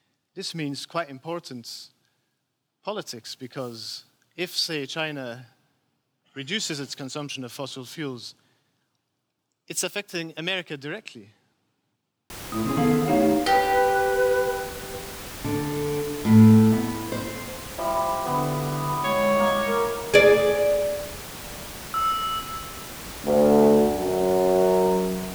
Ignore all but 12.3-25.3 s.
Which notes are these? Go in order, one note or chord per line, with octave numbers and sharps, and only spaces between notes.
A2 E4 D#6
C3 C4 C#4 G#4
D#3 B3 E4 A4 F5
A2 D#4 E4 G4 C#5 F5
G4 B4
D3
A2
B3
C5
F3 G3 E4
D3 B3
G#3 C#5
G#3 A#3
A#4
G#4 D5
E6
D2
F#2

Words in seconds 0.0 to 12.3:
This means quite important politics because if, say, China reduces its consumption of fossil fuels, it's affecting America directly.